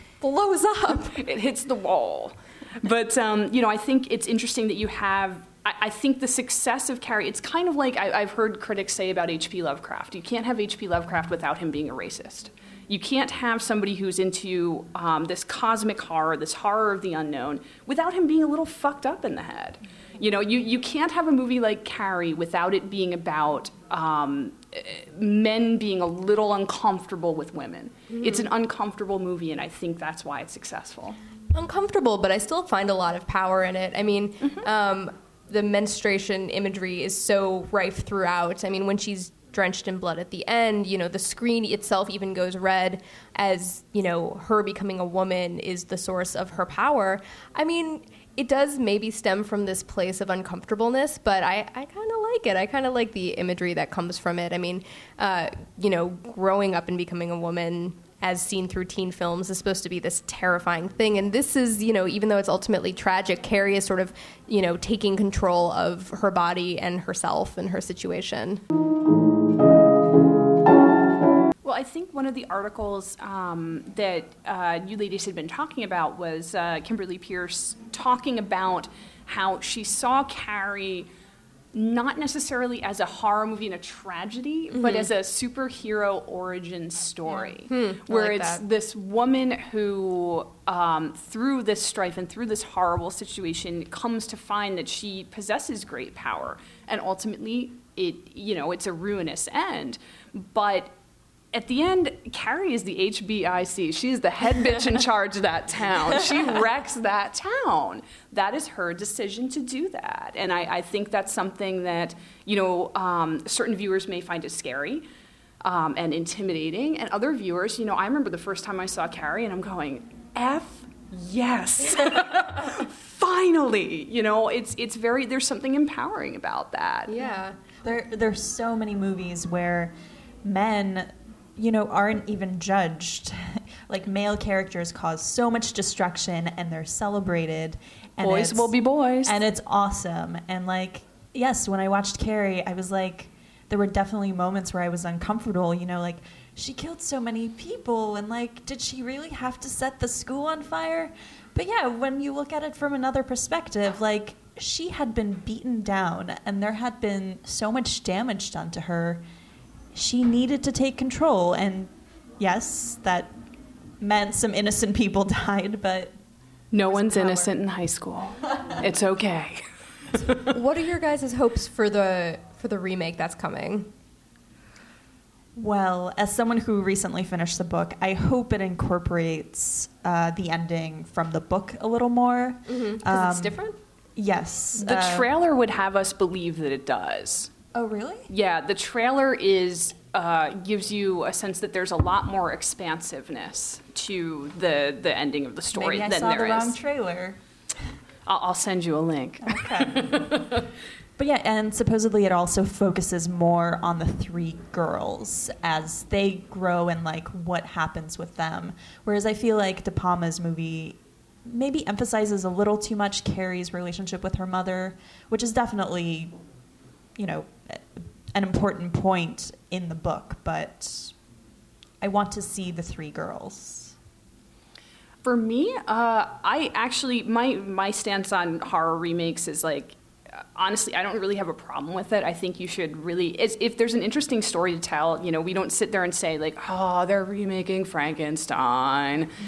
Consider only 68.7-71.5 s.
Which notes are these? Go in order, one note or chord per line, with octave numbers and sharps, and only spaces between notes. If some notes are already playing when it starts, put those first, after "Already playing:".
Already playing: E3 D#4
A2 E3 G#3 D#4
C#3 E3 G#3 D#5
C#3 E3 G#3
F#3 C#4 E4 A5
F#3 C#4 E4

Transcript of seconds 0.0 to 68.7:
blows up. it hits the wall. But um, you know, I think it's interesting that you have. I, I think the success of Carrie. It's kind of like I, I've heard critics say about H.P. Lovecraft. You can't have H.P. Lovecraft without him being a racist. You can't have somebody who's into um, this cosmic horror, this horror of the unknown, without him being a little fucked up in the head. You know, you, you can't have a movie like Carrie without it being about um, men being a little uncomfortable with women. It's an uncomfortable movie, and I think that's why it's successful. uncomfortable, but I still find a lot of power in it. I mean, um, the menstruation imagery is so rife throughout. I mean, when she's drenched in blood at the end, you know, the screen itself even goes red as, you know, her becoming a woman is the source of her power. I mean, it does maybe stem from this place of uncomfortableness, but I, I kind of like it. I kind of like the imagery that comes from it. I mean, uh, you know, growing up and becoming a woman as seen through teen films is supposed to be this terrifying thing. And this is, you know, even though it's ultimately tragic, Carrie is sort of, you know, taking control of her body and herself and her situation.